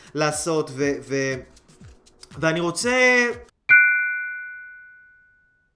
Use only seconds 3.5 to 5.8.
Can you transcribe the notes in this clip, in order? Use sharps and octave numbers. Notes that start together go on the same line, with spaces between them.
F#6 C7 D7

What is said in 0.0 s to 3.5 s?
לעשות, ו, ו, ואני רוצה